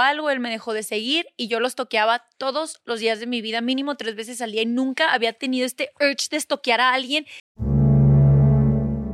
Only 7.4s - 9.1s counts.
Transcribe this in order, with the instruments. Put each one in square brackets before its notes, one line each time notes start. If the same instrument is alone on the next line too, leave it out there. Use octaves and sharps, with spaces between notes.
[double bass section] C#2 C#3 G3 A3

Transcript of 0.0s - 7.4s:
algo. Él me dejó de seguir y yo los toqueaba todos los días de mi vida, mínimo tres veces al día y nunca había tenido este urge de estoquear a alguien